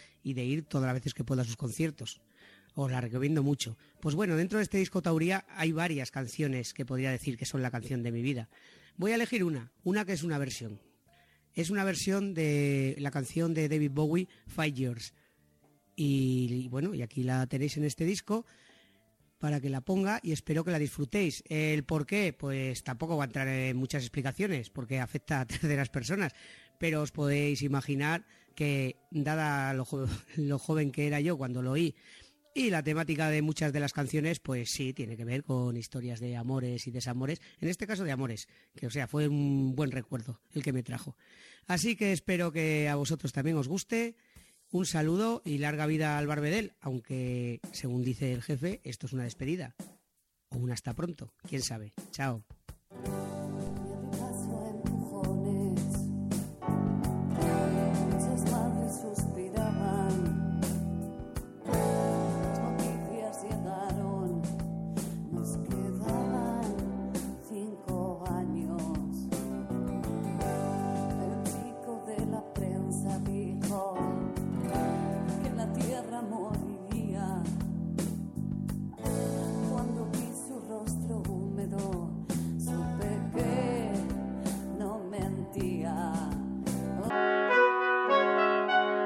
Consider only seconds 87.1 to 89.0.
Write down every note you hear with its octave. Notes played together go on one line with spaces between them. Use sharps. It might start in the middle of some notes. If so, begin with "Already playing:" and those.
Already playing: G#3 C#4 F#4
B3 F#4 B4
B4
G#3 C#4 F#4 C#5
E5
G#3 C#4 F#4 F#5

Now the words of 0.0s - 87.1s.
y de ir todas las veces que pueda a sus conciertos os la recomiendo mucho. Pues bueno, dentro de este disco Tauría hay varias canciones que podría decir que son la canción de mi vida. Voy a elegir una, una que es una versión. Es una versión de la canción de David Bowie, Five Years. Y, bueno, y aquí la tenéis en este disco para que la ponga y espero que la disfrutéis. El por qué, pues tampoco va a entrar en muchas explicaciones porque afecta a terceras personas, pero os podéis imaginar que, dada lo, lo joven que era yo cuando lo oí, y la temática de muchas de las canciones, pues sí, tiene que ver con historias de amores y desamores, en este caso de amores, que o sea, fue un buen recuerdo el que me trajo. Así que espero que a vosotros también os guste. Un saludo y larga vida al Barbedel, aunque, según dice el jefe, esto es una despedida. O un hasta pronto, quién sabe. Chao.